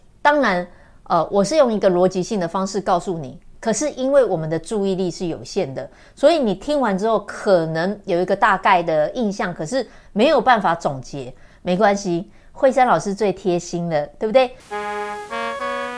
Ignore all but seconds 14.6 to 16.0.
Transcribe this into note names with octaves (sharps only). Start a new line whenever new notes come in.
G#3 G#4
A#3 C#5
B3 C#5